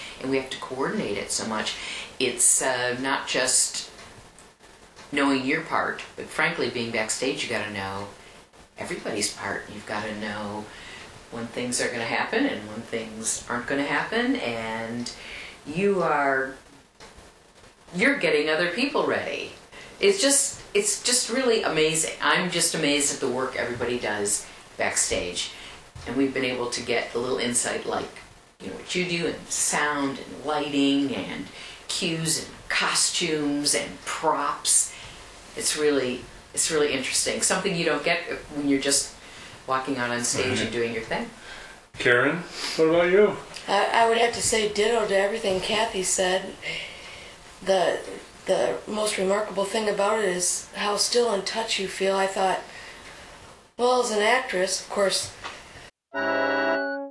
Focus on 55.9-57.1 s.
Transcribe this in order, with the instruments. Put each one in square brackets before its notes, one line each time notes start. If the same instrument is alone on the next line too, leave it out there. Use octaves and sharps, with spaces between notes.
[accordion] G#2 E4 A#5 [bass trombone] C#4 [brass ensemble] G4 E5 [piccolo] F#6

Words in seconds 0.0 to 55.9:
and we have to coordinate it so much it's uh, not just knowing your part but frankly being backstage you got to know everybody's part you've got to know when things are going to happen and when things aren't going to happen and you are you're getting other people ready. It's just it's just really amazing. I'm just amazed at the work everybody does backstage. And we've been able to get a little insight like you know what you do and sound and lighting and cues and costumes and props. It's really it's really interesting. Something you don't get when you're just walking out on stage and doing your thing. Karen, what about you? I, I would have to say ditto to everything Kathy said. The the most remarkable thing about it is how still in touch you feel. I thought, well, as an actress, of course,